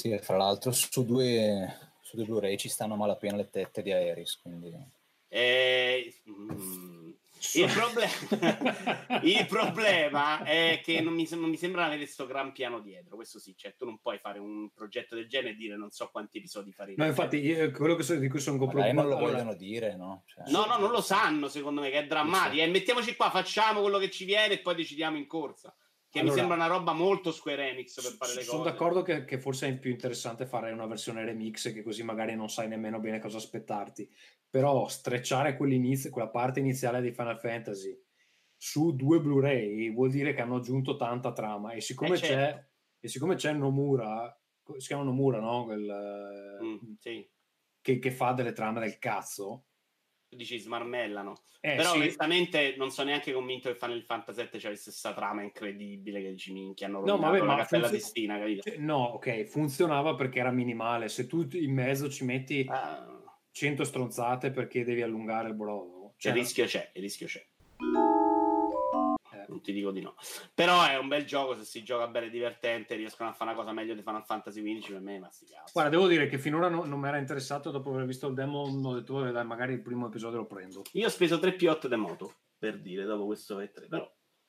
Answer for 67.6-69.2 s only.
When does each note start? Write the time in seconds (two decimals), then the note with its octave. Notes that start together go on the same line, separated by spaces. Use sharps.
67.80 B3 D#4 F4 F#4
67.93 D#4 E4 G#4 E5 G#5 A5
68.70 C5 D5 B5
68.93 B3 D4 E5 F#5 C6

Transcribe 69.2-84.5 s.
eh. non ti dico di no. Però è un bel gioco, se si gioca bene e divertente, riescono a fare una cosa meglio di Final Fantasy XV per me, ma sti cazzo. Guarda, devo dire che finora no, non mi era interessato, dopo aver visto il demo ho detto, dai, magari il primo episodio lo prendo. Io ho speso 3 P8 de moto, per dire, dopo questo E3, però...